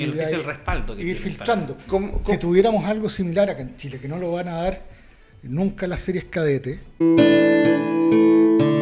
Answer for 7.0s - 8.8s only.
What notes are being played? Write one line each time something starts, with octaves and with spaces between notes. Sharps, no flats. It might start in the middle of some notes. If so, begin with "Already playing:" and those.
Already playing: E3
A3 D4
E3
A3
D3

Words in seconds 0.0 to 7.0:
y El- de es ahí el respaldo que ir filtrando. ¿Cómo- Si tuviéramos algo similar acá en Chile, que no lo van a dar nunca las series cadete,